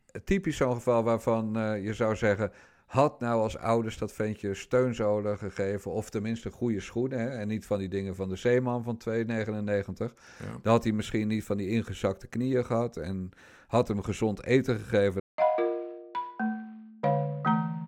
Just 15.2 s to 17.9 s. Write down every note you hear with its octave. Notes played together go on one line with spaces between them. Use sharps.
D#5 F5 F#5 B5
F4 A#4
B5
A3
D3 G#3 C#5 F5
E3 A3 A#5